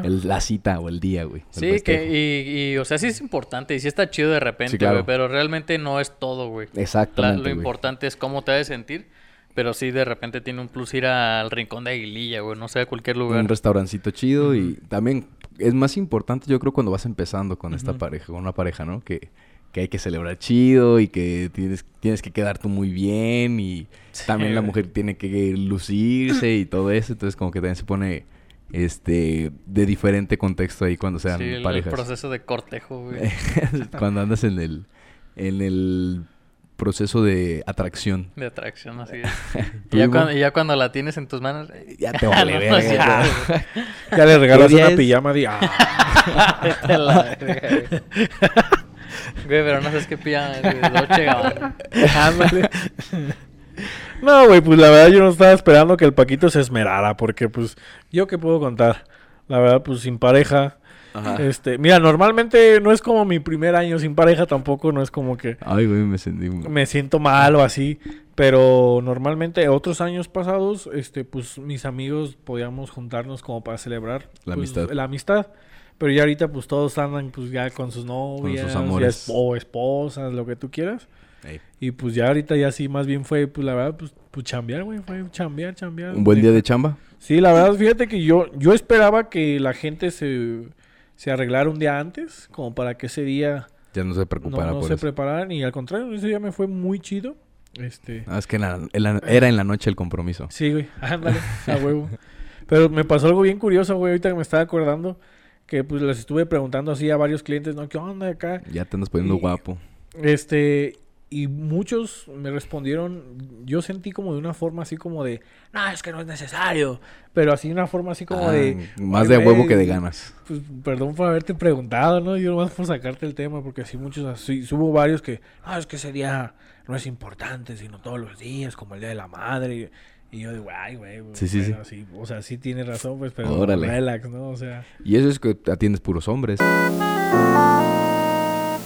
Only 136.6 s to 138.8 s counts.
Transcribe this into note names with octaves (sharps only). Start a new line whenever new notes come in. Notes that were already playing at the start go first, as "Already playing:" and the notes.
Already playing: F3 G#3 C#4 B4
G#4
G4
A#2 F3 A3 C4 F#4
D4
D#4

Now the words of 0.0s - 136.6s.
el- la cita o el día, güey. Sí, que, y, y, o sea, sí es importante y sí está chido de repente, Sí, claro. güey, pero realmente no es todo, güey. La- Exactamente, lo güey. importante es cómo te debes sentir, pero sí de repente tiene un plus ir al rincón de Aguililla, güey, no sé, a cualquier lugar. Un restaurancito chido y también es más importante yo creo cuando vas empezando con esta pareja, con una pareja, ¿no? Que, que hay que celebrar chido y que tienes, tienes que quedar tú muy bien y también la mujer tiene que lucirse y todo eso, entonces como que también se pone este de diferente contexto ahí cuando sean Sí, el, el parejas. proceso de cortejo, güey. cuando andas en el en el proceso de atracción. De atracción, así es. Y, ya cuando, y ya cuando la tienes en tus manos... eh, ya te vale no, verga, ya. güey. Ya le regalas ¿Qué día una es? pijama de. Ah, güey. Pero no sabes qué Gabbana. ándale. No, güey, pues la verdad yo no estaba esperando que el Paquito se esmerara, porque pues, ¿yo qué puedo contar? La verdad, pues sin pareja. Ajá. Este, mira, normalmente no es como mi primer año sin pareja, tampoco no es como que Ay, güey, me sentí me siento mal o así, pero normalmente otros años pasados, este, pues mis amigos podíamos juntarnos como para celebrar La pues, amistad. la amistad, pero ya ahorita pues todos andan pues ya con sus novias, ya amores. esp- o esposas, lo que tú quieras, Ey. y pues ya ahorita ya sí más bien fue pues la verdad pues, pues chambear, güey, fue chambear, chambear. un buen día de chamba. Sí, la verdad, fíjate que yo, yo esperaba que la gente se, se arreglara un día antes, como para que ese día Ya no se no, preocupara no por se eso. prepararan, y al contrario, ese día me fue muy chido. Este, Ah, es que en la- en la- era en la noche el compromiso. sí, güey, ándale, a huevo. Pero me pasó algo bien curioso, güey, ahorita que me estaba acordando, que pues les estuve preguntando así a varios clientes, ¿no? ¿Qué onda acá? Ya te andas poniendo Y- guapo. Este, y muchos me respondieron, yo sentí como de una forma así como de, no, es que no es necesario, pero así una forma así como Ah, de... más "Ay, de huevo que de ganas. Pues perdón por haberte preguntado, ¿no? Yo nomás por sacarte el tema, porque así muchos, así, hubo varios que, no, es que ese día no es importante, sino todos los días, como el Día de la Madre. Y yo digo, ay, güey, güey, Sí, sí, bueno, sí. O sea, sí tiene razón, pues, pero Órale. relax, ¿no? O sea, Y eso es que atiendes puros hombres.